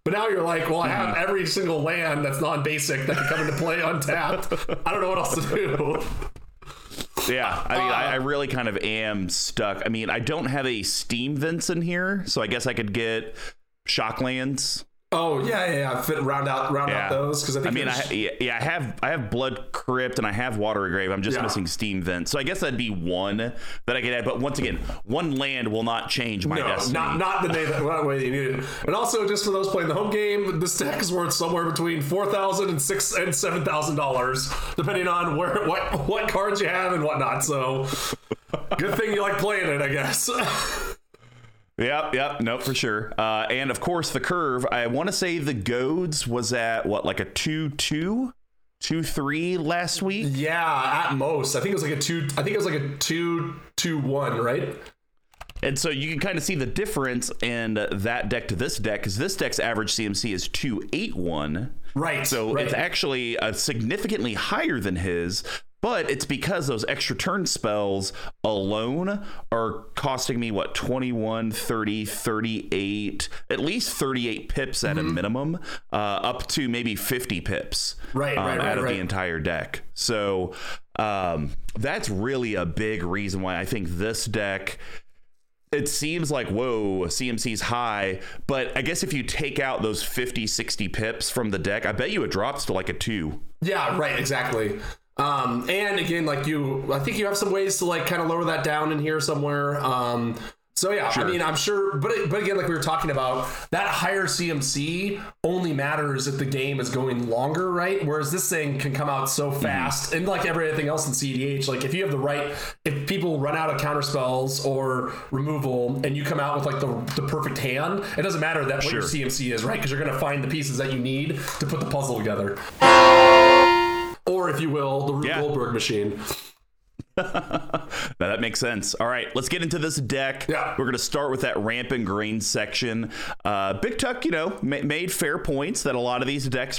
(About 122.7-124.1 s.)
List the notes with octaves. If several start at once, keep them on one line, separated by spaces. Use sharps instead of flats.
A2 C4 F4 A#5